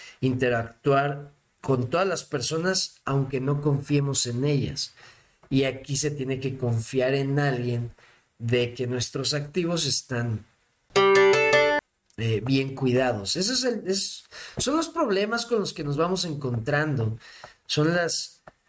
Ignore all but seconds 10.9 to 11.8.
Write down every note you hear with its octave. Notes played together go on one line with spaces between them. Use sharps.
G3
D4
A4
D4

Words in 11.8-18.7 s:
eh, bien cuidados. Esos es son los problemas con los que nos vamos encontrando. Son las